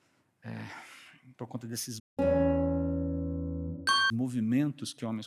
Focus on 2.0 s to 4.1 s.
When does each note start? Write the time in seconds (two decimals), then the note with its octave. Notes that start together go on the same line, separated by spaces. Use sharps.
2.19 E2 C#4
3.87 C#6 G6